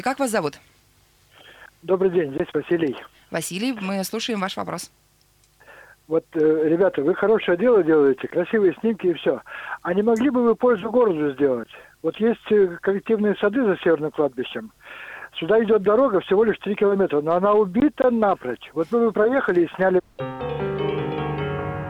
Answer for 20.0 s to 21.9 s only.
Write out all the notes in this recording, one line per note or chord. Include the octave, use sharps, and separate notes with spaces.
C3 C5
D2 B4
A#4
G3
D#3 G#4
A4
C3 A#4
A#4
D2 A4
F#2 G#4
G#1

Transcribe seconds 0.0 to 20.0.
как вас зовут? Добрый день, здесь Василий. Василий, мы слушаем ваш вопрос. Вот, э, ребята, вы хорошее дело делаете, красивые снимки и все. А не могли бы вы пользу городу сделать? Вот есть э, коллективные сады за Северным кладбищем. Сюда идет дорога всего лишь 3 километра, но она убита напрочь. Вот вы бы проехали и сняли